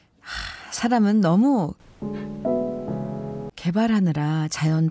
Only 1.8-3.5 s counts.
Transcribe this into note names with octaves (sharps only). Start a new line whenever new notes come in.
D3 F#3 G#3
B3 F#4 B4 E5
C#3 E3 G#3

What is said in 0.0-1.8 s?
사람은 너무